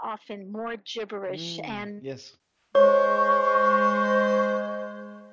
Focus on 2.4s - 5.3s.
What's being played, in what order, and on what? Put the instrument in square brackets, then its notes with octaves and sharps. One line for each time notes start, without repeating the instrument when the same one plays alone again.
[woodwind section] G#3 [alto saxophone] C5 [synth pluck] C#5 [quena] C#6